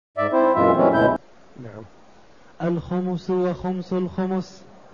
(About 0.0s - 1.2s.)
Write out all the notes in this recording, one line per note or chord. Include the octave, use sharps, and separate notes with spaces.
G#2 D5 E5
C4 E4 C5
F#2 A#2 E3 G#3 F4 E5
E3 F#3 G#3 A3 C4 C#4
D2 B2 G#3 E4 G6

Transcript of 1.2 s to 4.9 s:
نعم. الخمس وخمس الخمس